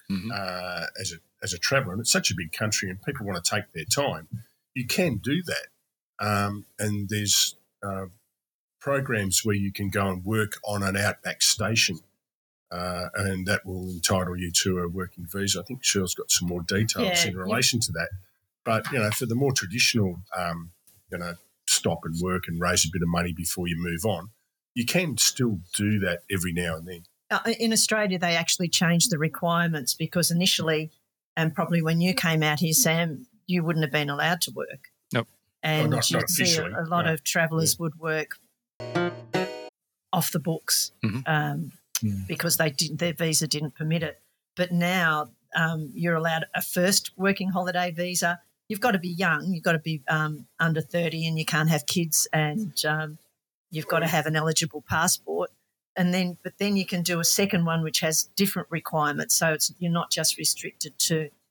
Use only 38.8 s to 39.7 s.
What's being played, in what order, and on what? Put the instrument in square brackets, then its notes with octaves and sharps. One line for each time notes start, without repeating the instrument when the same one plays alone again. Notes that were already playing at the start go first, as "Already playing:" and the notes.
Already playing: [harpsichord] A#2 G#3 D#4 F#4 B4
[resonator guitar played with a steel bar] F3
[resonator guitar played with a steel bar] F#3 [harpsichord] B3 D#4 G#4 B4